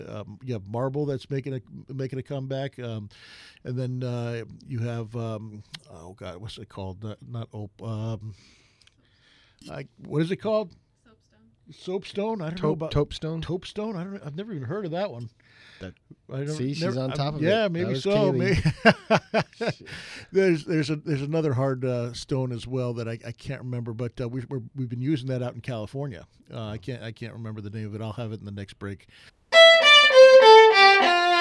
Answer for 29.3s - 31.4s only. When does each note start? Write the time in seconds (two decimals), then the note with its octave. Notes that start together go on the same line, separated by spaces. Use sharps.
29.53 E5
29.83 D5
30.13 C5
30.43 A4
30.73 G4
31.03 F4